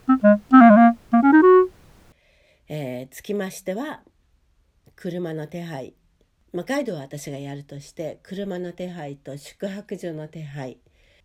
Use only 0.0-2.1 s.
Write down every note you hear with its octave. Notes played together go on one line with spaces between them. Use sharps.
C4
G#3
C4
A#3
G#3
A#3
A#3
C#4
D#4
F#4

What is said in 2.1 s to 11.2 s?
えー、つきましては車の手配。まあ、ガイドは私がやるとして車の手配と宿泊所の手配